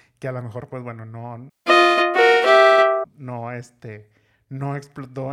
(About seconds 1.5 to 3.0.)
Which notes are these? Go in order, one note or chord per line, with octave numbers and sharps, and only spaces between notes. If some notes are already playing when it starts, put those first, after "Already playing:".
F4 D#5
F#4 A#4
G4 E5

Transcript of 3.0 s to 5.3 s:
no, este, no explotó